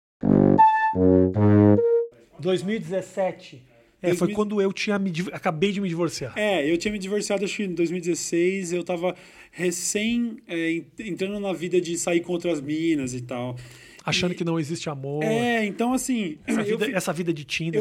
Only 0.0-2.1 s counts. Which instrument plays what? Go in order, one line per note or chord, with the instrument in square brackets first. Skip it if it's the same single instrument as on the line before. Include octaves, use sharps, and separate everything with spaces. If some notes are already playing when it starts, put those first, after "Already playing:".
[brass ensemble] G1
A5
F#2
G#2
A#4